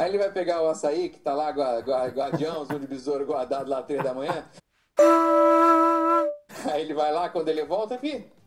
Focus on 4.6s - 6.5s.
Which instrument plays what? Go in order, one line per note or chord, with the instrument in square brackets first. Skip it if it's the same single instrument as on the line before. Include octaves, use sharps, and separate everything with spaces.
[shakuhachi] E4 [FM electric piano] D5